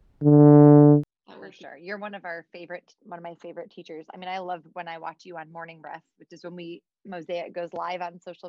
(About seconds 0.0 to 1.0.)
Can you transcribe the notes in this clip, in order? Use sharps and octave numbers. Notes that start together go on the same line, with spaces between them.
D3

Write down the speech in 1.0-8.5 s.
for sure. You're one of our favorite, one of my favorite teachers. I mean, I love when I watch you on Morning Breath, which is when we Mosaic goes live on social